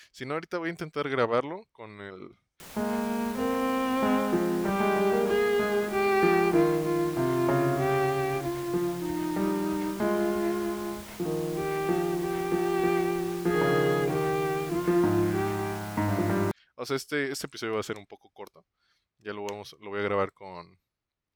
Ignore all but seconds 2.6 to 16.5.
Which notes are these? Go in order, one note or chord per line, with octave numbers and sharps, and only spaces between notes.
G#3 A#3
A#3 C4
G#3
F3
G3 G4
G#3
G3
A#3
G#4
G#3
G4
F3
D#3 F4
F4
C3 F4
C#3
G4
F4
F3
D#4
G3
G#3 F4
F3
D#3
G4
F3
G4
F3
F3
F3 G#4
D#3
C#3
D#3
D#3 G4
F3 F4
F3
G#2
G4
G#2
G2
F3
G3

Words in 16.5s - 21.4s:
O sea, este, este episodio va a ser un poco corto. Ya lo vamos, lo voy a grabar con,